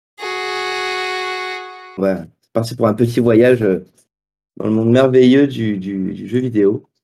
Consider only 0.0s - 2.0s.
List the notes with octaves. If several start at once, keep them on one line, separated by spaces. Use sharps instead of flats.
F#4 G#4